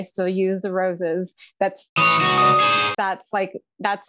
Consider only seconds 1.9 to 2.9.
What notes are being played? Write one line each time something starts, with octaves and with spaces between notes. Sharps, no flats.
E3 C#5 D#6
C#2 F#4
D5 D#6
G#4 C5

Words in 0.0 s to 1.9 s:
still use the roses that's